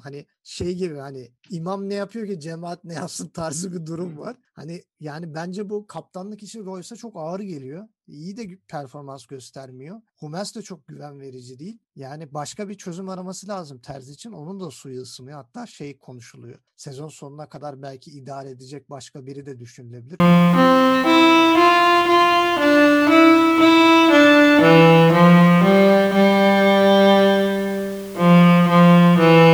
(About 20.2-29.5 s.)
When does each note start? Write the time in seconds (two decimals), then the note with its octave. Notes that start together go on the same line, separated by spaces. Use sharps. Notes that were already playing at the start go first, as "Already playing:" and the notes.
Already playing: F3
20.56 C4
21.07 E4
21.57 F4
22.09 F4
22.59 D4
23.10 E4
23.61 E4
24.11 D4
24.62 E3
25.13 F3
25.64 G3
26.15 G3
28.18 F3
28.68 F3
29.19 E3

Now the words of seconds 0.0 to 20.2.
Hani şey gibi hani imam ne yapıyor ki cemaat ne yapsın tarzı bir durum var. Hani yani bence bu kaptanlık için Royce'a çok ağır geliyor. İyi de performans göstermiyor. Hummels de çok güven verici değil. Yani başka bir çözüm araması lazım Terzi için. Onun da suyu ısınıyor. Hatta şey konuşuluyor. Sezon sonuna kadar belki idare edecek başka biri de düşünülebilir.